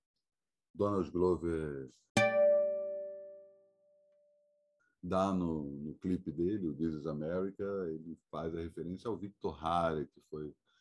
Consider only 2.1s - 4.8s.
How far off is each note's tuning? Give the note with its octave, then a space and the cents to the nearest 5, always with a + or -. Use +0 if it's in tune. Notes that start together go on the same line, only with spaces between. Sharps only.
G4 -15 D5 +0